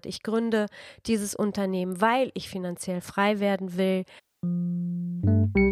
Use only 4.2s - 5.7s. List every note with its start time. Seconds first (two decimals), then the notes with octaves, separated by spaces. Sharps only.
4.43 F3
5.23 G2 A3
5.55 B1 G3 C#7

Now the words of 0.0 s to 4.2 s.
Ich gründe dieses Unternehmen, weil ich finanziell frei werden will,